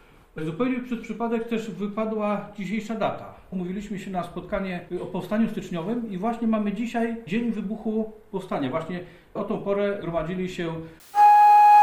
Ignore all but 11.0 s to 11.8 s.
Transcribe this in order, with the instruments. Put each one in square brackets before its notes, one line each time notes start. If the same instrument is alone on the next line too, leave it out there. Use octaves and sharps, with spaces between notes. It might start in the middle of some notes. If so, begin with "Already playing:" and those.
[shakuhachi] G#5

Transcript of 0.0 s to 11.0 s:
Zupełnie przez przypadek też wypadła dzisiejsza data. Umówiliśmy się na spotkanie o powstaniu styczniowym i właśnie mamy dzisiaj dzień wybuchu powstania. Właśnie o tą porę gromadzili się